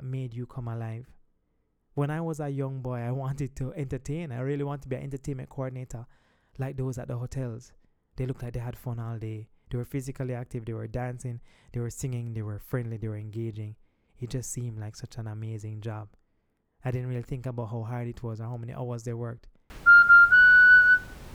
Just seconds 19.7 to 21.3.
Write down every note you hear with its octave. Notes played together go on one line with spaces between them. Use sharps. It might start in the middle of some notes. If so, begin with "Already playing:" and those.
F6
F6
F#6